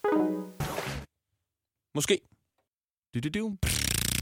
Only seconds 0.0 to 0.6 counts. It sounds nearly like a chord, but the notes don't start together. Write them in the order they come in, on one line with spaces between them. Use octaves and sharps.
G#4 B4 D#4 G3 F#3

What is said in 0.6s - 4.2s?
Måske. Du, du, du.